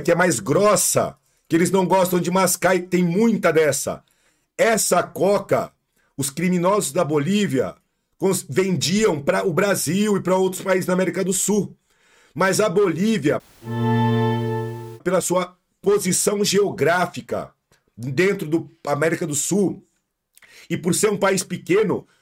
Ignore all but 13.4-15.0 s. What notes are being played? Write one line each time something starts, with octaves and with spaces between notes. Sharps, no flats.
A#2 A4